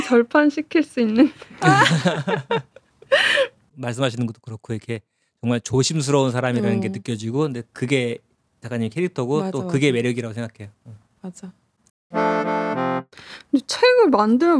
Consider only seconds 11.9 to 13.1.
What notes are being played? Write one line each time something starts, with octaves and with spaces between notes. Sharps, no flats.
F3 A3 D4 A4
F3 A3 D4 A4
C3 F3 C4